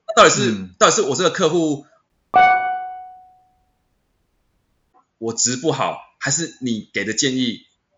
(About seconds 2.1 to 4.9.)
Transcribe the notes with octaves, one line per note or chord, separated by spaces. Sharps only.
F#5 D6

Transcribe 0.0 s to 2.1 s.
到底是、嗯、到底是我这个客户？